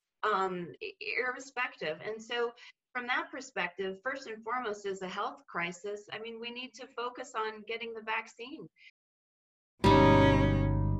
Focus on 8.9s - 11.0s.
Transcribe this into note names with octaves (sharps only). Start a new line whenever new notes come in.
G1 C#2 B2 G3 G#3 C#4 D#4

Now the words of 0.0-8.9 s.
um, irrespective. And so, from that perspective, first and foremost is a health crisis. I mean, we need to focus on getting the vaccine.